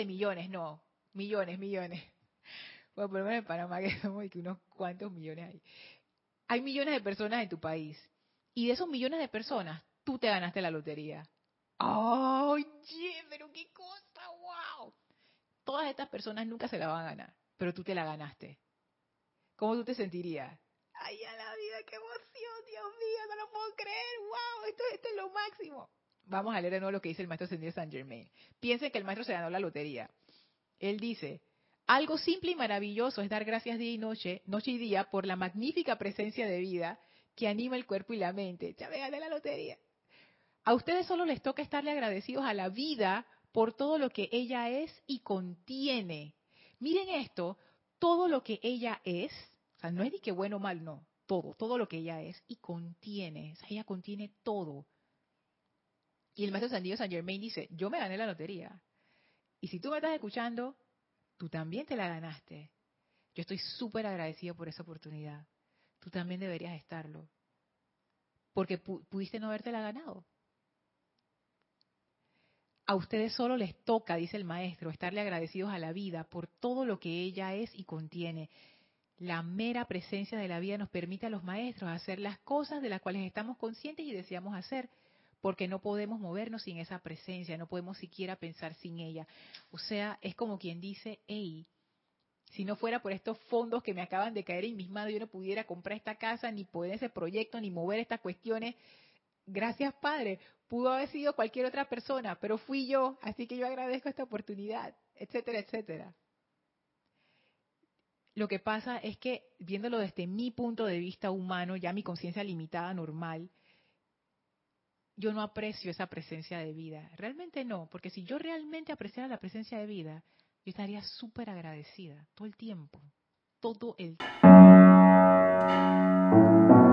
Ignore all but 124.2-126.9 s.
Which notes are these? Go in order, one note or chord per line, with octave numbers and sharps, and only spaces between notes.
F#2
A2
B2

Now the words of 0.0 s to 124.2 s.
millones, no. Millones, millones. Bueno, por lo menos en Panamá, que somos que unos cuantos millones hay. Hay millones de personas en tu país. Y de esos millones de personas, tú te ganaste la lotería Oye, pero qué cosa, wow. Todas estas personas nunca se la van a ganar, pero tú te la ganaste. ¿Cómo tú te sentirías? Ay, a la vida, qué emoción, Dios mío, no lo puedo creer, wow, esto, es lo máximo. Vamos a leer de nuevo lo que dice el maestro Ascendido Saint Germain. Piensen que el maestro se ganó la lotería. Él dice, algo simple y maravilloso es dar gracias día y noche, noche y día, por la magnífica presencia de vida que anima el cuerpo y la mente. Ya me gané la lotería. A ustedes solo les toca estarle agradecidos a la vida por todo lo que ella es y contiene. Miren esto, todo lo que ella es, o sea, no es ni que bueno o mal, no, todo, todo lo que ella es y contiene, o sea, ella contiene todo. Y el maestro San San Germain dice, yo me gané la lotería. Y si tú me estás escuchando, tú también te la ganaste. Yo estoy súper agradecido por esa oportunidad. Tú también deberías estarlo. Porque pudiste no haberte la ganado. A ustedes solo les toca, dice el maestro, estarle agradecidos a la vida por todo lo que ella es y contiene. La mera presencia de la vida nos permite a los maestros hacer las cosas de las cuales estamos conscientes y deseamos hacer, porque no podemos movernos sin esa presencia, no podemos siquiera pensar sin ella. O sea, es como quien dice, hey, si no fuera por estos fondos que me acaban de caer en mis manos, yo no pudiera comprar esta casa, ni poder ese proyecto, ni mover estas cuestiones gracias Padre, pudo haber sido cualquier otra persona, pero fui yo, así que yo agradezco esta oportunidad, etcétera, etcétera. Lo que pasa es que, viéndolo desde mi punto de vista humano, ya mi conciencia limitada, normal, yo no aprecio esa presencia de vida. Realmente no, porque si yo realmente apreciara la presencia de vida, yo estaría súper agradecida todo el tiempo, todo el